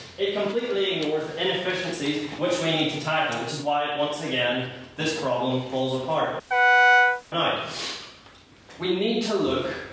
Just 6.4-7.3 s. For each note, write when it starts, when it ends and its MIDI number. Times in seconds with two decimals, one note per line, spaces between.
6.51 7.15 71
6.51 7.15 78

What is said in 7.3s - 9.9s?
Now, we need to look